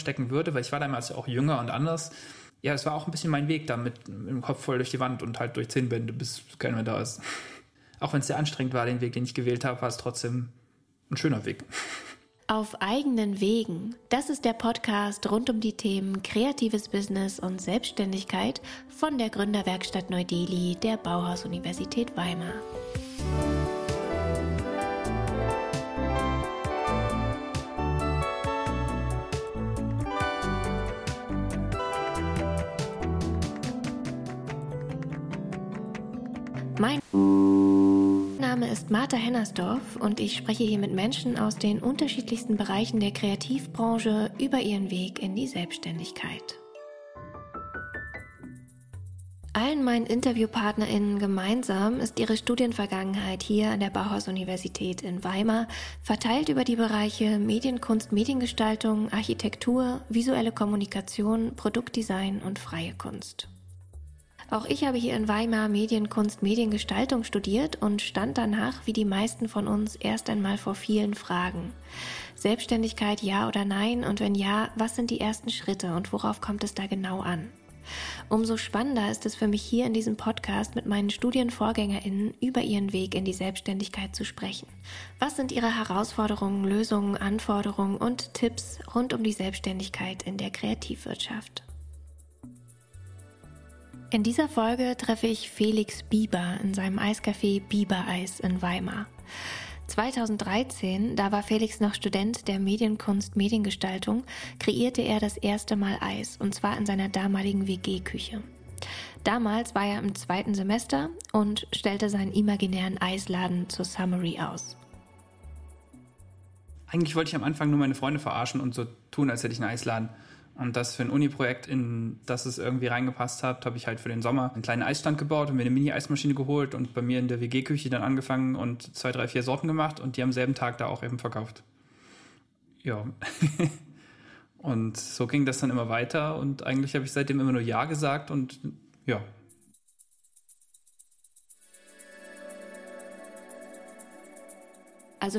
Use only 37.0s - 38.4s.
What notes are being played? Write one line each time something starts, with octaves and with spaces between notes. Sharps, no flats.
G2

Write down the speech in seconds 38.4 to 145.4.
Name ist Martha Hennersdorf und ich spreche hier mit Menschen aus den unterschiedlichsten Bereichen der Kreativbranche über ihren Weg in die Selbstständigkeit. Allen meinen InterviewpartnerInnen gemeinsam ist ihre Studienvergangenheit hier an der Bauhaus-Universität in Weimar verteilt über die Bereiche Medienkunst, Mediengestaltung, Architektur, visuelle Kommunikation, Produktdesign und freie Kunst. Auch ich habe hier in Weimar Medienkunst, Mediengestaltung studiert und stand danach, wie die meisten von uns, erst einmal vor vielen Fragen. Selbstständigkeit ja oder nein? Und wenn ja, was sind die ersten Schritte und worauf kommt es da genau an? Umso spannender ist es für mich hier in diesem Podcast mit meinen Studienvorgängerinnen über ihren Weg in die Selbstständigkeit zu sprechen. Was sind ihre Herausforderungen, Lösungen, Anforderungen und Tipps rund um die Selbstständigkeit in der Kreativwirtschaft? In dieser Folge treffe ich Felix Bieber in seinem Eiscafé Bieber Eis in Weimar. 2013, da war Felix noch Student der Medienkunst Mediengestaltung, kreierte er das erste Mal Eis und zwar in seiner damaligen WG-Küche. Damals war er im zweiten Semester und stellte seinen imaginären Eisladen zur Summary aus. Eigentlich wollte ich am Anfang nur meine Freunde verarschen und so tun, als hätte ich einen Eisladen. Und das für ein Uni-Projekt, in das es irgendwie reingepasst hat, habe ich halt für den Sommer einen kleinen Eisstand gebaut und mir eine Mini-Eismaschine geholt und bei mir in der WG-Küche dann angefangen und zwei, drei, vier Sorten gemacht und die am selben Tag da auch eben verkauft. Ja. und so ging das dann immer weiter und eigentlich habe ich seitdem immer nur Ja gesagt und ja, Also